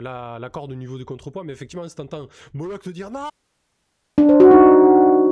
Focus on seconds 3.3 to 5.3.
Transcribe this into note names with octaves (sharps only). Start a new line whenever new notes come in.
D4
C5
F#4
D#4